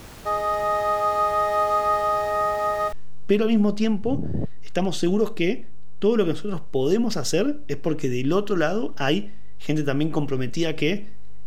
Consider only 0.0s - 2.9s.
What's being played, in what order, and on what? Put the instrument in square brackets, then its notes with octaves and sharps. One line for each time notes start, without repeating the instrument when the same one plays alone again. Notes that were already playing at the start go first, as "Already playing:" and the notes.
[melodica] G#4 D#5